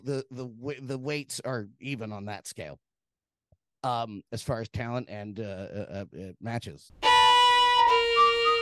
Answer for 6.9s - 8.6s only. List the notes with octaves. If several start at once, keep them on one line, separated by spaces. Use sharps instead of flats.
B4 A5
A#5
A#4 B5
D6
D#6